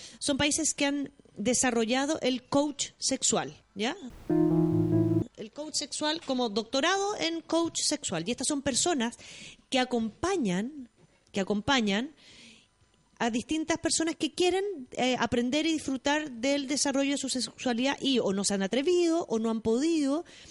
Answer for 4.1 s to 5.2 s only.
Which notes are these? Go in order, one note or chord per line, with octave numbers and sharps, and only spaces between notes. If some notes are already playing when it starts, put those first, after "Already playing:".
E3 D#4 F4
E3
A2
A2 E4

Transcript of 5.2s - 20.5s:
El coach sexual como doctorado en coach sexual. Y estas son personas que acompañan, que acompañan a distintas personas que quieren eh, aprender y disfrutar del desarrollo de su sexualidad y o no se han atrevido o no han podido.